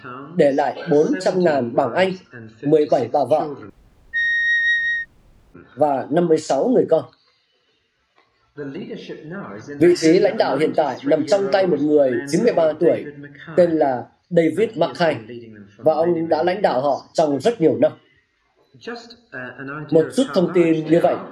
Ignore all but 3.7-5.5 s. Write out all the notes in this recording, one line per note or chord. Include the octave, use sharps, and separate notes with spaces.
A#6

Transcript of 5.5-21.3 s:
và 56 người con. Vị trí lãnh đạo hiện tại nằm trong tay một người 93 tuổi tên là David Mackay và ông đã lãnh đạo họ trong rất nhiều năm. Một chút thông tin như vậy